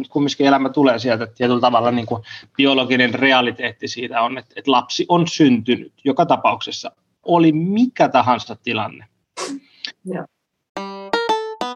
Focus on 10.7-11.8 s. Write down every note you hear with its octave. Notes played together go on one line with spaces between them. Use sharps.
G3
A#4
A4
B3